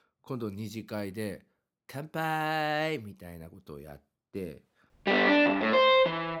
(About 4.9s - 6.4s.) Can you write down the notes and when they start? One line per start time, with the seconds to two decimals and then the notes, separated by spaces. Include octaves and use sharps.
5.07 G3 B3
5.29 D4
5.46 C#2 G2
5.61 A2
5.73 C5
6.06 E3